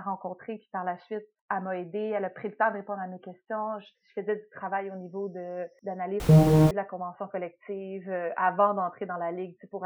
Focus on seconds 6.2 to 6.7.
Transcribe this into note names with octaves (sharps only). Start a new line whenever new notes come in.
D#3
D#3